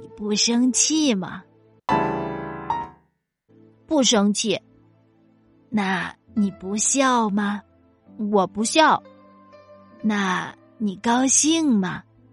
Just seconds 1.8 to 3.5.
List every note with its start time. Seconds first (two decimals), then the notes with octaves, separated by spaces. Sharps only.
1.89 D2 C#3 E3 G3 A5 B5
2.70 A#5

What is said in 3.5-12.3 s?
不生气。那你不笑吗？我不笑。那你高兴吗？